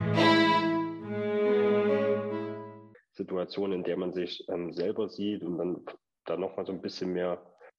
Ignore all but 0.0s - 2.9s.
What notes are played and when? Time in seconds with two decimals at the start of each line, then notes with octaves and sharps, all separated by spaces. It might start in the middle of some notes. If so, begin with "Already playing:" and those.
Already playing: A2 E3 G#3
0.16 E4
1.02 A2 G#3
1.45 B3
1.88 C#4
2.30 E4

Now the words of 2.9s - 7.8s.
Situation, in der man sich ähm, selber sieht und dann da nochmal so ein bisschen mehr,